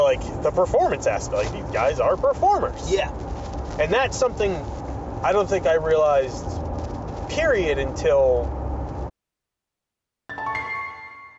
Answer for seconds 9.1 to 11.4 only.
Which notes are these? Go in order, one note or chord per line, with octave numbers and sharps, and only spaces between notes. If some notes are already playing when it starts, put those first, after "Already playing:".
A6
A5
C#6
C7